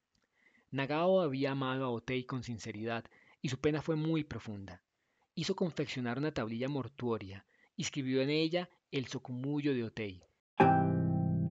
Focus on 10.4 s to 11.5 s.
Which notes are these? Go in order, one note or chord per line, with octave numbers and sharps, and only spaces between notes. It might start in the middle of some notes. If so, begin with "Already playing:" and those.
C2 G#2 E3 C4 G4 G#5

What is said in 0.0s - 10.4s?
Nagao había amado a Otei con sinceridad y su pena fue muy profunda. Hizo confeccionar una tablilla mortuoria y escribió en ella el socumullo de Otei.